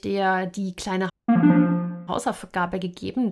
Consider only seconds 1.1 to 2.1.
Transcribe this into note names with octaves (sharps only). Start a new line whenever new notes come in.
A#3
F3
D4
F3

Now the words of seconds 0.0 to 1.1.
dir die kleine